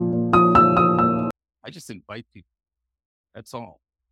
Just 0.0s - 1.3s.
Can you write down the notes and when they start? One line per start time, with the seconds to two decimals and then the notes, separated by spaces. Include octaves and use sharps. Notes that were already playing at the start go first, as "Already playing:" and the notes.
Already playing: A#2 F3
0.12 A#2
0.33 F3 D#6
0.55 F3 E6
0.77 F3 D#6
0.99 A#2 E6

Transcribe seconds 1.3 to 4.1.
I just invite people. That's all.